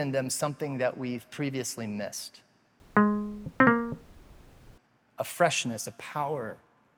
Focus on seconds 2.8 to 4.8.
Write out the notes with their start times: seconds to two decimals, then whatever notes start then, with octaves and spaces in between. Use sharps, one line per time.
2.97 G#3
3.60 C4
3.67 A#3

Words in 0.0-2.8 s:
in them something that we've previously missed